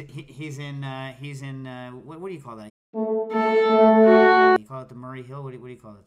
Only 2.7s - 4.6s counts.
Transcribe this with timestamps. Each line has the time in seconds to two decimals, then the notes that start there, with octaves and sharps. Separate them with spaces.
2.95 A3
3.32 A3 A4
3.68 A3
4.04 F#4